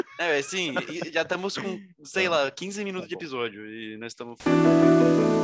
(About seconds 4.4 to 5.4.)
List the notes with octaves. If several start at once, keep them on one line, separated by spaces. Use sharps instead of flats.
E3 D4 F#4
B3 E4
E3 D4 F#4
B3 E4
A3 D4